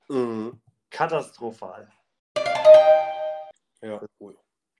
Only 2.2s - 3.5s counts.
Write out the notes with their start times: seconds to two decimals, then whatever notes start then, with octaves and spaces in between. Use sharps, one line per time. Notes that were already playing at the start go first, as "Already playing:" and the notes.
2.36 D5
2.46 F5
2.55 A5
2.65 D#5
2.74 G5